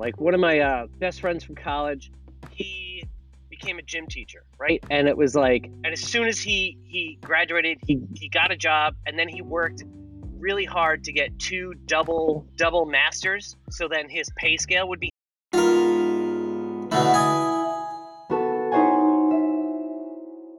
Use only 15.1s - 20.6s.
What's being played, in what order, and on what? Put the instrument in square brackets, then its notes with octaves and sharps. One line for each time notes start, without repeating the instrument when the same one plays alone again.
[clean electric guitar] G#2 B3 [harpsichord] F4 A#4
[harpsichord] B2 D3 A3 [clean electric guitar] E4
[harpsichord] G#5 D#6
[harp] B3 F#4 A4
D#4 E4 C5 C#5 F#5 G#5
E5